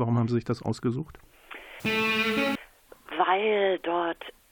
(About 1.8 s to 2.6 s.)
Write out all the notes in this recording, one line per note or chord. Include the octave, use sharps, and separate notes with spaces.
A3
C#4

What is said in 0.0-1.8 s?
Warum haben Sie sich das ausgesucht?